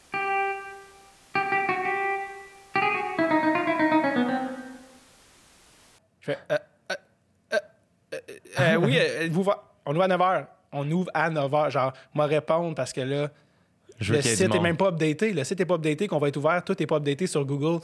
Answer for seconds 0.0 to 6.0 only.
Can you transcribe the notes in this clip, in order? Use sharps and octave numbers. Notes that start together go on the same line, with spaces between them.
G4
G4
G4
F#4
G4
G4
G#4
F#4
E4
D#4
D#4
F4
E4
D#4
D#4
C#4
B3
C4